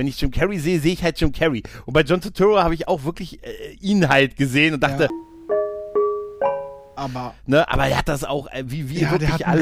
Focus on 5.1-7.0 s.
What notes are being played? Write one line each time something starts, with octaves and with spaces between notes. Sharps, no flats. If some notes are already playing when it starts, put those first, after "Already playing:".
Already playing: E4
G#4 D#5
G#4
C#5 G#5 B5